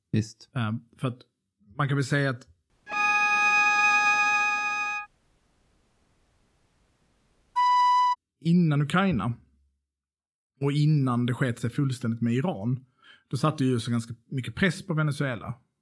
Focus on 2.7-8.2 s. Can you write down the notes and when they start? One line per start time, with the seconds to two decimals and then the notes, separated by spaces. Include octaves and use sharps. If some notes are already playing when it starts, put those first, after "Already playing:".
2.91 G#5 D#6
7.56 B5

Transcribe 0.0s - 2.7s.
Visst. Eh, för att man kan väl säga att